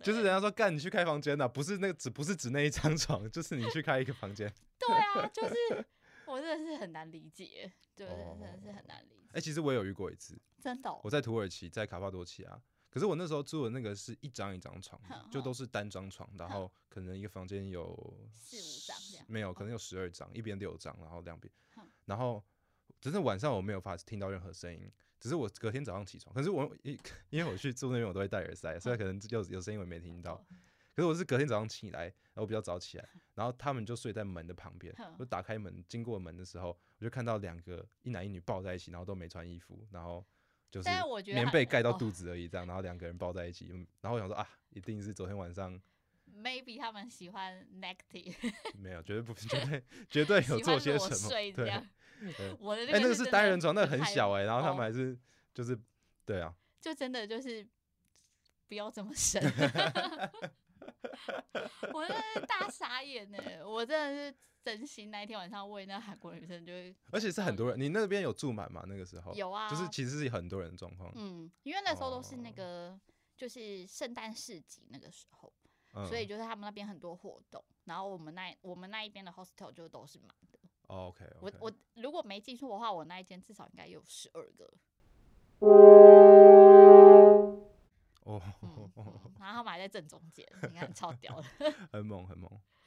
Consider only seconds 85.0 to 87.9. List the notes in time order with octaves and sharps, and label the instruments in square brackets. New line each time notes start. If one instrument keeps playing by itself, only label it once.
[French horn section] G#3 G4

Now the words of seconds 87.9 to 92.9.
哦，然后他们还在正中间，你看超屌的，很猛很猛。